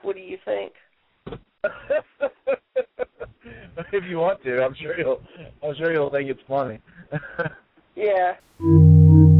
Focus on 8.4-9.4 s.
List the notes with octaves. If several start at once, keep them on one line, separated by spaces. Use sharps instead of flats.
F#2 D#3 E4
D#4